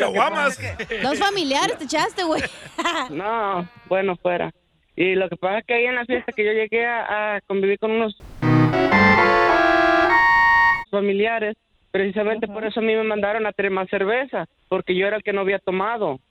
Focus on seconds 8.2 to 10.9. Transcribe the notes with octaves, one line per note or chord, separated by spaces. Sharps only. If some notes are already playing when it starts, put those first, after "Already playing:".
B2 D#3
C#4 E4 F#4
G2 G3 A3 C5 A5 C6
F4 A4 B4 C#5
E4 F4 G4 G#5
A#5 C#6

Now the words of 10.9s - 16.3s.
familiares, precisamente por eso a mí me mandaron a traer más cerveza, porque yo era el que no había tomado